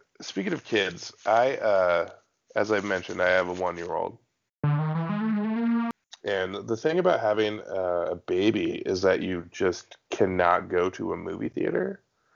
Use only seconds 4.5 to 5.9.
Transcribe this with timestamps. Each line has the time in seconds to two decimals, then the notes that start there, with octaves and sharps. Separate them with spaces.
4.64 D3
4.79 D#3
4.95 E3
5.09 G#3
5.21 A3
5.33 G#3
5.44 A3
5.56 A#3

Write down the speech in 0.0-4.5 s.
speaking of kids, I, uh, as I mentioned, I have a one-year-old,